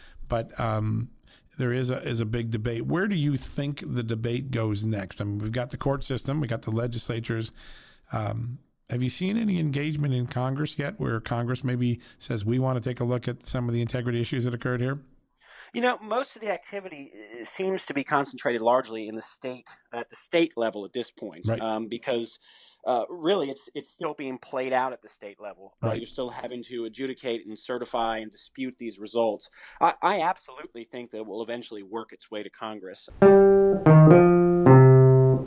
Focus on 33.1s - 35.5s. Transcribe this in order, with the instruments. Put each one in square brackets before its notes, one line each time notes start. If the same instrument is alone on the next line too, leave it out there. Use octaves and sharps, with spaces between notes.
[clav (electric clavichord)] G3
D#3
F3
C3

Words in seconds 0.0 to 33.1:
But um, there is a is a big debate. Where do you think the debate goes next? I mean we've got the court system we've got the legislatures um, have you seen any engagement in Congress yet where Congress maybe says we want to take a look at some of the integrity issues that occurred here? You know, most of the activity uh, seems to be concentrated largely in the state at the state level at this point, right. um, because uh, really it's it's still being played out at the state level. Uh, you're still having to adjudicate and certify and dispute these results. I, I absolutely think that will eventually work its way to Congress.